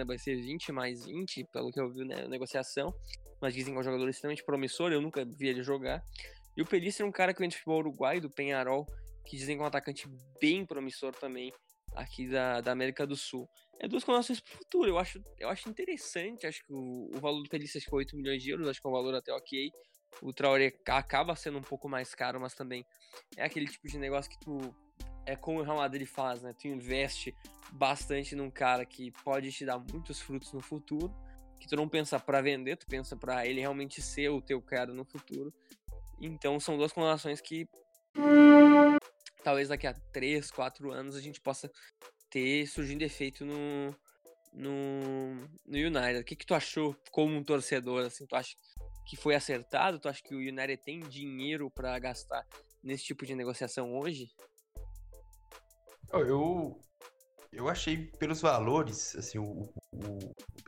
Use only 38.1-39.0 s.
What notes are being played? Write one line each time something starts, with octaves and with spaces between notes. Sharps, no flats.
D4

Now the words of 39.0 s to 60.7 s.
talvez daqui a 3, 4 anos a gente possa ter surgindo efeito no, no, no United. O que, que tu achou como um torcedor? Assim, tu acha que foi acertado? Tu acha que o United tem dinheiro para gastar nesse tipo de negociação hoje? Eu, eu achei pelos valores, assim, o, o, o